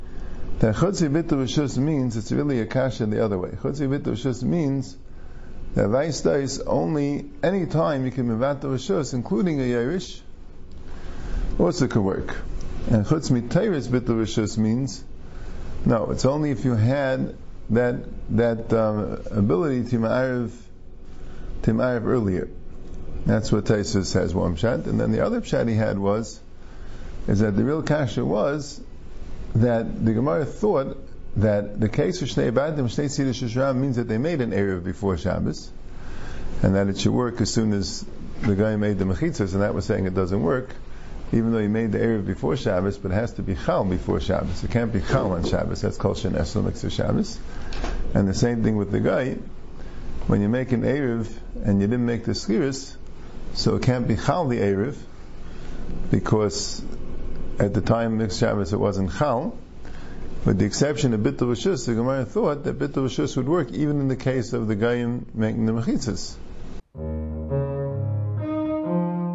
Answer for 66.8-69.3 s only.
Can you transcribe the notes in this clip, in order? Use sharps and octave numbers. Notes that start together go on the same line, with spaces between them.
D#2
C#3
G#2
D#4
F3